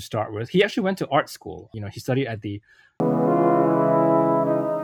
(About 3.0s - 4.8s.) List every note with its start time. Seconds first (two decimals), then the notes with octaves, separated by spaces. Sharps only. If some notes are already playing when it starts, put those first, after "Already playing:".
Already playing: C#3 E3 G#3 B3
3.26 F4
3.66 E4
4.47 D#4